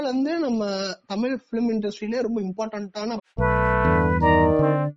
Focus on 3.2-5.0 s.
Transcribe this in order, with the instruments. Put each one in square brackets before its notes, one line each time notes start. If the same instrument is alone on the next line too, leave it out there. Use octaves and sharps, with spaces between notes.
[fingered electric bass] B1 [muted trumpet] A3 [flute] B4
[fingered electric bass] E2 G2 [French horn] D3
[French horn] D#3 [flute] D5 [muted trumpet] A#5
[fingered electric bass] D3 [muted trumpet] C4